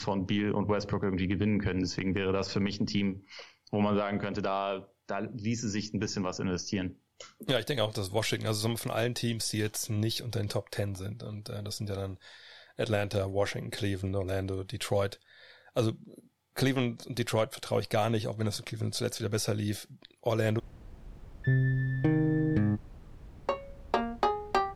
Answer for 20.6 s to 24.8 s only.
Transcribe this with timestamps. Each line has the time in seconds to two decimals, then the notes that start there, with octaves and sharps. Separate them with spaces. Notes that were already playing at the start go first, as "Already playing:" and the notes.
21.44 C3 A6
22.04 D#3
22.56 G#2
23.49 C#5
23.94 A#3
24.23 G#4
24.55 G4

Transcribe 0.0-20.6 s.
von Beal und Westbrook irgendwie gewinnen können. Deswegen wäre das für mich ein Team, wo man sagen könnte, da da ließe sich ein bisschen was investieren. Ja, ich denke auch, dass Washington, also von allen Teams, die jetzt nicht unter den Top 10 sind, und äh, das sind ja dann Atlanta, Washington, Cleveland, Orlando, Detroit. Also Cleveland und Detroit vertraue ich gar nicht, auch wenn das in Cleveland zuletzt wieder besser lief. Orlando